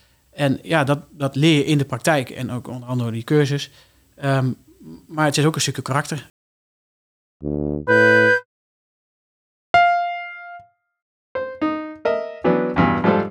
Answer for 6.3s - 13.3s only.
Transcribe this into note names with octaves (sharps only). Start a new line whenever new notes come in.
D2
A2 B4 G6
F5
C5
D#4
A#4 D#5 E5
E3 F#3 B3 D4
E2 G2 B2 E3
G#2 F3 G3 A4 C5